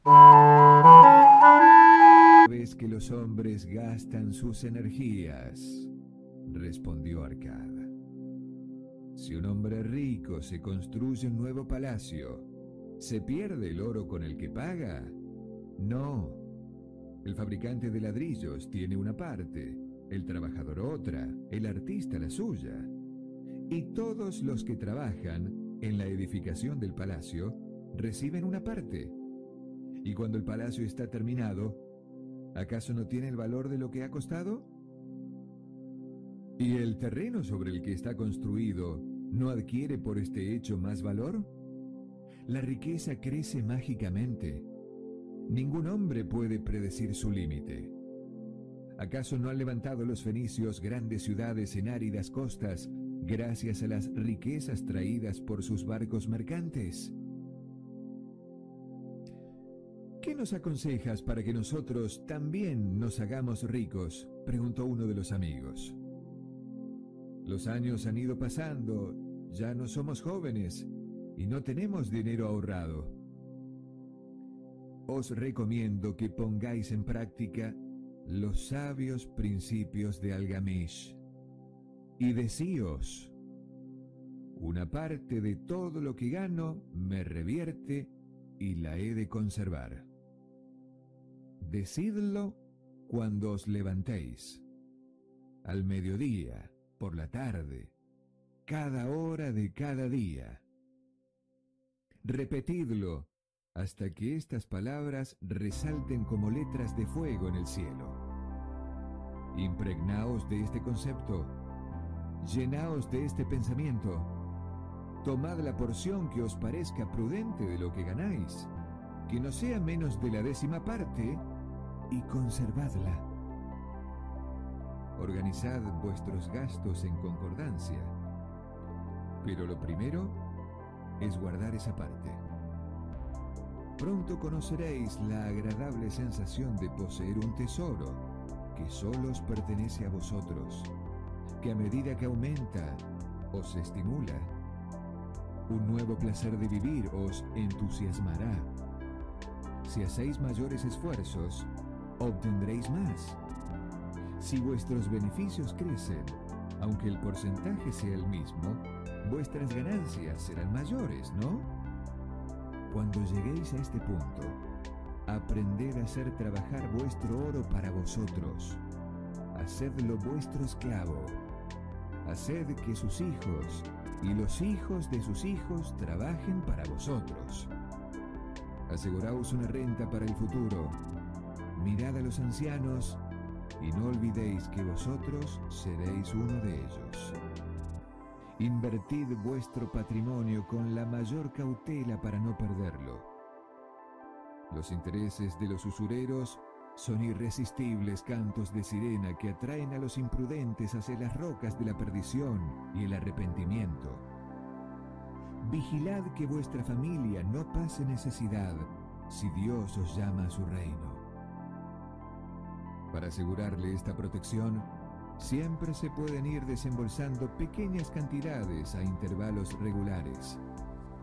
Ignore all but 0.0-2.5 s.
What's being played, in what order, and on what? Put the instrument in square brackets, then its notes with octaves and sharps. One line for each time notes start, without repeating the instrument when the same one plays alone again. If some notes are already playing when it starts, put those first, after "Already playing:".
[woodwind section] D3 [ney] B5
[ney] A5
B5
[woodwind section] E3 [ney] B5
[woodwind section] C#4 [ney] A5
[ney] G#5
[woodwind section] D4 [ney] B5
[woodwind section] E4 [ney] A5
[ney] G#5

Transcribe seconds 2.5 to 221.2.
vez que los hombres gastan sus energías, respondió Arcada. Si un hombre rico se construye un nuevo palacio, ¿se pierde el oro con el que paga? No. El fabricante de ladrillos tiene una parte, el trabajador otra, el artista la suya. Y todos los que trabajan en la edificación del palacio reciben una parte. Y cuando el palacio está terminado, ¿acaso no tiene el valor de lo que ha costado? ¿Y el terreno sobre el que está construido no adquiere por este hecho más valor? La riqueza crece mágicamente. Ningún hombre puede predecir su límite. ¿Acaso no han levantado los fenicios grandes ciudades en áridas costas gracias a las riquezas traídas por sus barcos mercantes? ¿Qué nos aconsejas para que nosotros también nos hagamos ricos? preguntó uno de los amigos. Los años han ido pasando, ya no somos jóvenes y no tenemos dinero ahorrado. Os recomiendo que pongáis en práctica los sabios principios de Algamish y decíos, una parte de todo lo que gano me revierte y la he de conservar. Decidlo cuando os levantéis, al mediodía, por la tarde, cada hora de cada día. Repetidlo hasta que estas palabras resalten como letras de fuego en el cielo. Impregnaos de este concepto, llenaos de este pensamiento, tomad la porción que os parezca prudente de lo que ganáis, que no sea menos de la décima parte, y conservadla. Organizad vuestros gastos en concordancia. Pero lo primero es guardar esa parte. Pronto conoceréis la agradable sensación de poseer un tesoro que solo os pertenece a vosotros, que a medida que aumenta os estimula. Un nuevo placer de vivir os entusiasmará. Si hacéis mayores esfuerzos, obtendréis más. Si vuestros beneficios crecen, aunque el porcentaje sea el mismo, vuestras ganancias serán mayores, ¿no? Cuando lleguéis a este punto, aprended a hacer trabajar vuestro oro para vosotros. Hacedlo vuestro esclavo. Haced que sus hijos y los hijos de sus hijos trabajen para vosotros. Aseguraos una renta para el futuro. Mirad a los ancianos y no olvidéis que vosotros seréis uno de ellos. Invertid vuestro patrimonio con la mayor cautela para no perderlo. Los intereses de los usureros son irresistibles cantos de sirena que atraen a los imprudentes hacia las rocas de la perdición y el arrepentimiento. Vigilad que vuestra familia no pase necesidad si Dios os llama a su reino. Para asegurarle esta protección, siempre se pueden ir desembolsando pequeñas cantidades a intervalos regulares.